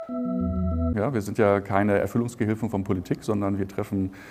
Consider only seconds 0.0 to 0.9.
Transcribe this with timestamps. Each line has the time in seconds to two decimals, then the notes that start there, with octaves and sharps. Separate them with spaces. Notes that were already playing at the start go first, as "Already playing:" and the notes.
Already playing: E5
0.09 B3
0.25 F#3
0.40 E2
0.56 E2
0.71 B3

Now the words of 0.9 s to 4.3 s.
Ja, wir sind ja keine Erfüllungsgehilfen von Politik, sondern wir treffen